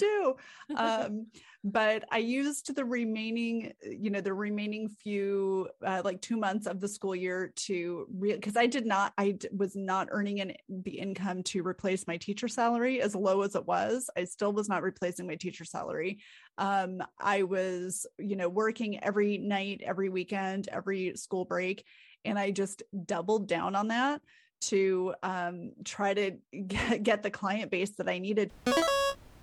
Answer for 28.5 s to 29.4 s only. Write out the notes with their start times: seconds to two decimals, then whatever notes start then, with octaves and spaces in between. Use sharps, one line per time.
28.67 B3
28.72 C#5
28.77 E4
28.82 E5
28.87 C#5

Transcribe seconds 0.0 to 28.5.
do? Um, but i used the remaining you know the remaining few uh, like two months of the school year to because i did not I d- was not earning an, the income to replace my teacher salary as low as it was i still was not replacing my teacher salary. Um, i was you know working every night every weekend every school break and i just doubled down on that to um, try to get, get, the client base that I needed